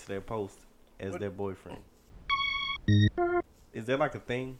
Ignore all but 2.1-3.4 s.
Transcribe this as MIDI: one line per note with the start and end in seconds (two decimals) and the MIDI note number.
2.30 2.76 85
2.88 3.07 44
2.88 3.07 94
3.18 3.40 65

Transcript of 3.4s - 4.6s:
is that like a thing